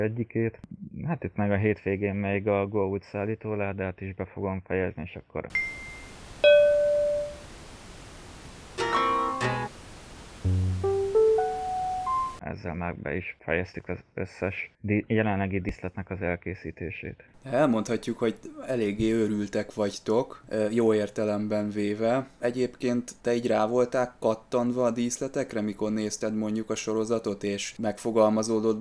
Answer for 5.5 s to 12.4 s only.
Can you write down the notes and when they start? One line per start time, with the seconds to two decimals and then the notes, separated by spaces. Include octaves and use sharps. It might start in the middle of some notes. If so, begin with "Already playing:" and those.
5.55 C7
6.44 D5
8.78 A#2 E3 A#4
8.93 C4 C#6 E6
9.41 B2 G3 G#3
10.44 F#2
10.84 G4
11.15 A4
11.38 F#5
12.06 C6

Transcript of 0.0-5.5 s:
egyikét. Hát itt meg a hétvégén még a Go szállítóládát is be fogom fejezni, és akkor